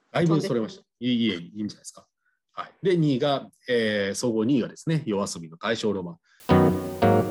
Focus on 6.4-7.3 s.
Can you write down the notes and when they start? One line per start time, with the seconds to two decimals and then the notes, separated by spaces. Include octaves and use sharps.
6.49 F#2 D#3 F#3 B3
7.02 G#2 F#3 A#3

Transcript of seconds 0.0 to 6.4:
だいぶそれました。いえいえ、いいんじゃないですか。はい。で、2位が、えー総合2位がですね、夜遊びの対象ロマン